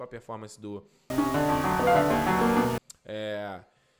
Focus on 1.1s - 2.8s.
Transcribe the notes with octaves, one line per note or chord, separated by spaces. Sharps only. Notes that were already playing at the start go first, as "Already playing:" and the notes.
Already playing: C3 D#5
C#4
D3
F2
F#3
B3
F5
D3 E5
D#2
F#3
A#3
B2